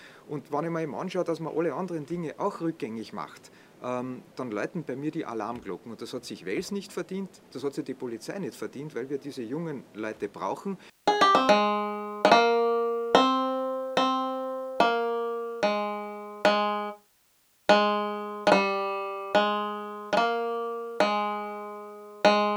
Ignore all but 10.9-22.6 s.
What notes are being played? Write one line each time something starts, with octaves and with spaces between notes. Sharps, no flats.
G#4
G4
C4
G#3
G#3
A#3
C4
C4
A#3
G#3
G#3
G#3
G#3
G3
G#3
G#3
A#3
G#3
G#3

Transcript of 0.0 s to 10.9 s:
Und wenn ich mir eben anschaue, dass man alle anderen Dinge auch rückgängig macht, ähm, dann läuten bei mir die Alarmglocken. Und das hat sich Wels nicht verdient, das hat sich die Polizei nicht verdient, weil wir diese jungen Leute brauchen.